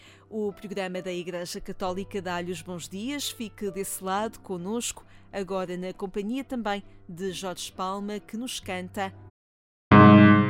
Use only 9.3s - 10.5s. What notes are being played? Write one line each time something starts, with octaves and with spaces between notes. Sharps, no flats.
G#2 C3 F#3 G3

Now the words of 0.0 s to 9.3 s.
O programa da Igreja Católica dá-lhe os bons dias. Fique desse lado conosco, agora na companhia também de Jorge Palma, que nos canta